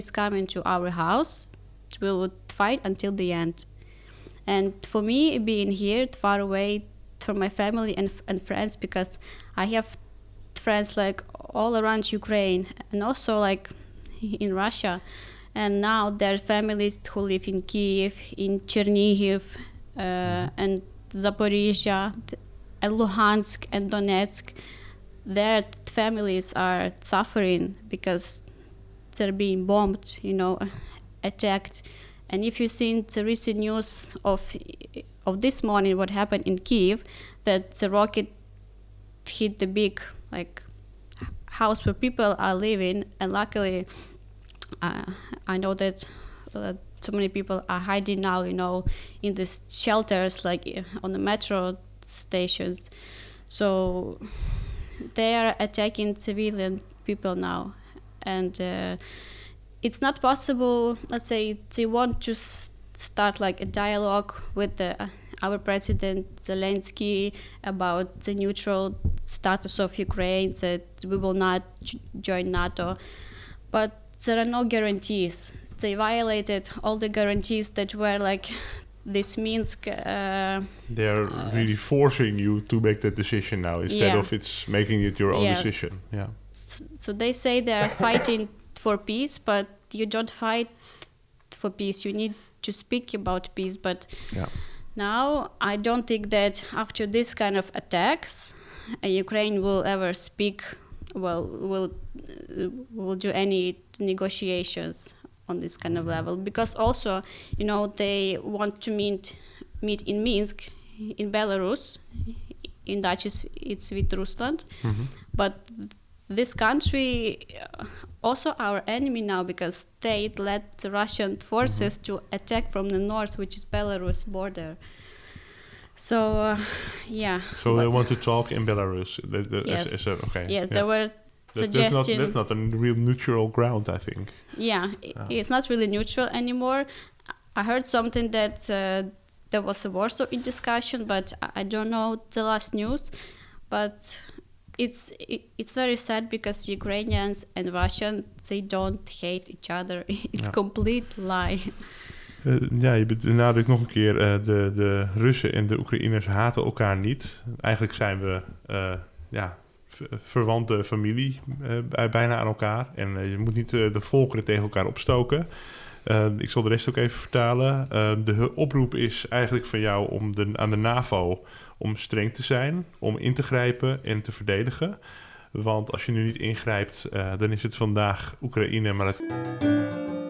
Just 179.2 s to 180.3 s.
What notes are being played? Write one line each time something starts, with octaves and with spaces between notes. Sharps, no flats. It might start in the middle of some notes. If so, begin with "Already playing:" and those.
Already playing: E4
B2
B2
A2 D4
F3
F3
F3